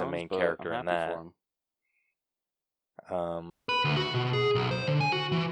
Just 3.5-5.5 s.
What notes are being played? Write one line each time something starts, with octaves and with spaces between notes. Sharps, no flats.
B4
D2
F#4
B2
G#4
B1
C5
D3
G#5
F#4
E3